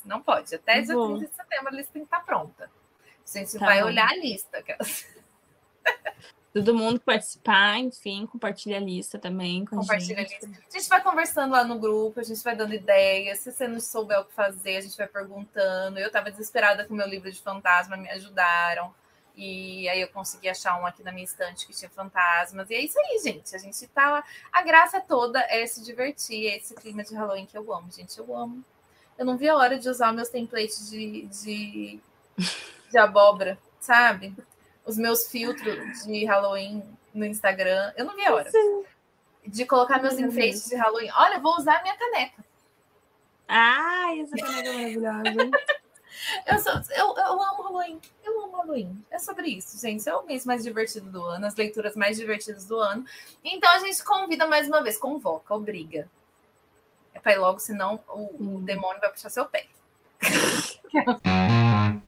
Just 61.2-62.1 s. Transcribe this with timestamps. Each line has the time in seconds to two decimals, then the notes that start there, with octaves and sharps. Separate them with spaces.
61.26 F#2
61.49 A#2
61.72 G#2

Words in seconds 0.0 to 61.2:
Não pode. Até dia bom. 30 de setembro a lista tem que estar pronta. A gente tá vai bom. olhar a lista. Todo mundo participar, enfim, compartilha a lista também. Com compartilha a, a lista. A gente vai conversando lá no grupo, a gente vai dando ideias. Se você não souber o que fazer, a gente vai perguntando. Eu estava desesperada com o meu livro de fantasma, me ajudaram. E aí eu consegui achar um aqui na minha estante que tinha fantasmas. E é isso aí, gente. A gente tá. A graça toda é se divertir, é esse clima de Halloween que eu amo, gente. Eu amo. Eu não vi a hora de usar meus templates de, de, de abóbora, sabe? Os meus filtros de Halloween no Instagram. Eu não vi a hora. de colocar meus enfeites de Halloween. Olha, vou usar minha caneca. Ai, essa caneca é maravilhosa. eu, sou, eu, eu amo Halloween. Eu amo Halloween. É sobre isso, gente. É o mês mais divertido do ano, as leituras mais divertidas do ano. Então a gente convida mais uma vez, convoca, obriga. É para ir logo, senão o, o demônio vai puxar seu pé.